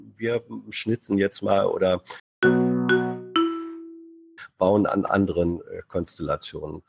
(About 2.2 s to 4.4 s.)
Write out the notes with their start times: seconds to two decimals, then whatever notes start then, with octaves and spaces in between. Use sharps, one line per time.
2.43 B2 F#3 B3 F#4
2.89 F#4
3.36 E4